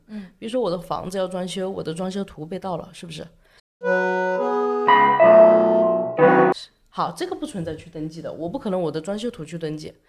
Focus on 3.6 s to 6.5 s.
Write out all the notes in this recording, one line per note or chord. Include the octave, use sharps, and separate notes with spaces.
F#3 B4
B3 G#4
C#2 B5
B1 A3 F4 E5
D#3 E3 F#3 C4 F#4 B4